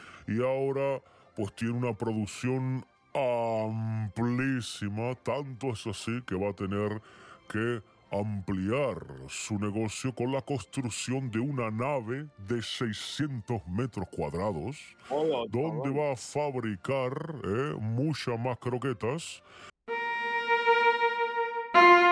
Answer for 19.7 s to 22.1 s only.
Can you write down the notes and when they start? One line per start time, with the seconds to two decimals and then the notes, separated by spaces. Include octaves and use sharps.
19.89 A#4
21.74 F4